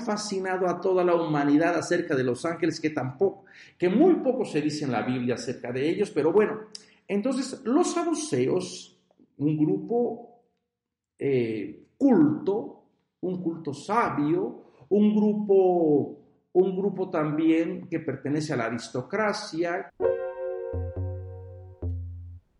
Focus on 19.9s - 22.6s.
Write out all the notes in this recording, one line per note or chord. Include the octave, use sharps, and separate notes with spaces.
F#4 A#4 C5
F2
F#2
F2